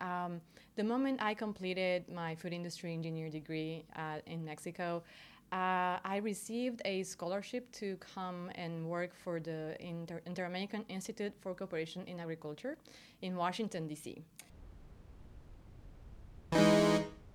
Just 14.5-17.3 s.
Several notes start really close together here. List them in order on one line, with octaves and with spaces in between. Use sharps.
E3 D#4 G#3